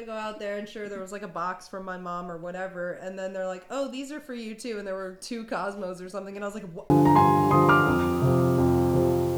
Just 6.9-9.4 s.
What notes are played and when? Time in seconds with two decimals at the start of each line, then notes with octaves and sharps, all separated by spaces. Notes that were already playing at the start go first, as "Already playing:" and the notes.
Already playing: G2 D3 F3 G#5
7.05 A#5
7.15 G2 G#5 C6
7.51 D3 F3 C6 D#6
7.69 D6 F6
7.87 F2
8.22 C3 F3
8.58 F2
8.93 C3 F3